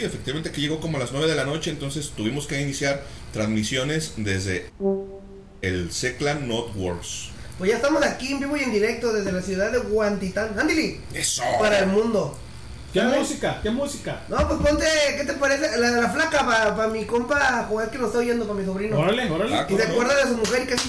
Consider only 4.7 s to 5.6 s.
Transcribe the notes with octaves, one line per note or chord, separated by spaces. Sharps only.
G3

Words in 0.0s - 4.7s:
efectivamente que llegó como a las 9 de la noche, entonces tuvimos que iniciar transmisiones desde